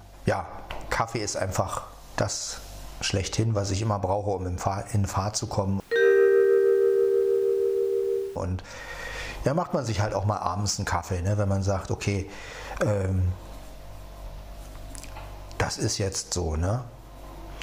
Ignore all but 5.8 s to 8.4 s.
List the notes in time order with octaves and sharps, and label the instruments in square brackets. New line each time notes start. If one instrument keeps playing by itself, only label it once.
[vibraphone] G4 A#4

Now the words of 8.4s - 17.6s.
Und ja, macht man sich halt auch mal abends einen Kaffee, ne? wenn man sagt, okay, ähm, das ist jetzt so, ne?